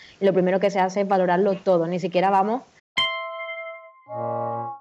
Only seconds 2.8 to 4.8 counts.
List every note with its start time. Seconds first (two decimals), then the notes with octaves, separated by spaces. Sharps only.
2.98 E5 C6
4.09 A#2 C#4 D#5